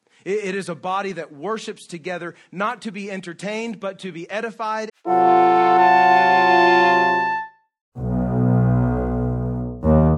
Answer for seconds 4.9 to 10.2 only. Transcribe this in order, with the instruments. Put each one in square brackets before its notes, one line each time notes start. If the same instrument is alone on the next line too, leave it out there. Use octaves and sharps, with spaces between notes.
[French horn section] C3 F#3 F4 [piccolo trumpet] A4 [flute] F#5
[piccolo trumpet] A5
[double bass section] B1
D#2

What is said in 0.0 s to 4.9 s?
It is a body that worships together, not to be entertained, but to be edified